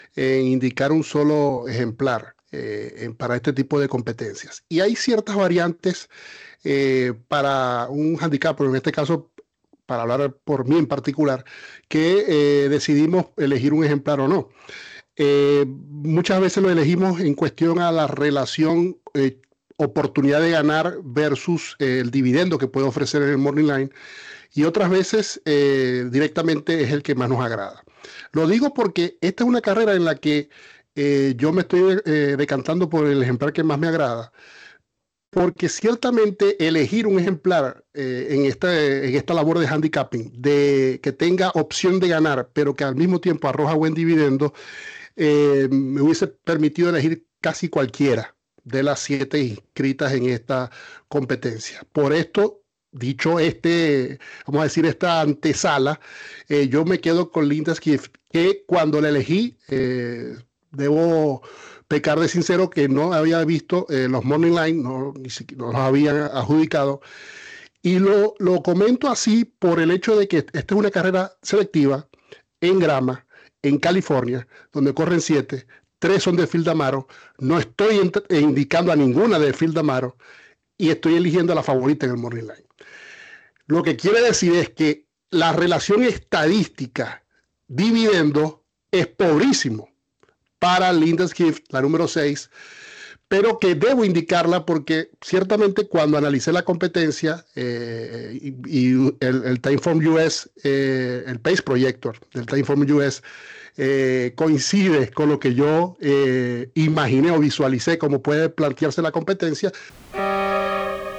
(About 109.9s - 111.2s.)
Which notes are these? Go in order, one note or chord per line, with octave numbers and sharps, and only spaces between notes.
G3 C#5 D#5